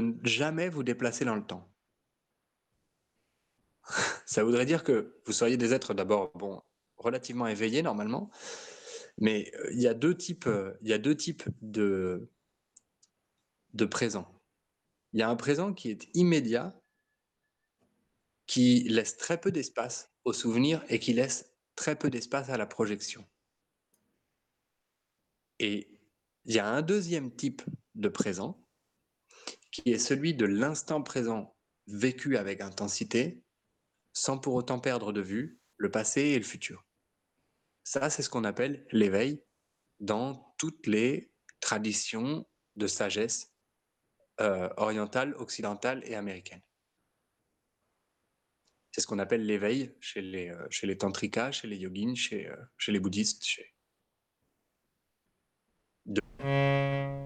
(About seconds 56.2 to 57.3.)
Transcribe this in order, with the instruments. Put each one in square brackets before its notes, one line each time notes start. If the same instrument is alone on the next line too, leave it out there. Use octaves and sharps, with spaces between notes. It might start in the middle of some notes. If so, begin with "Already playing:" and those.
[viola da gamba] C#3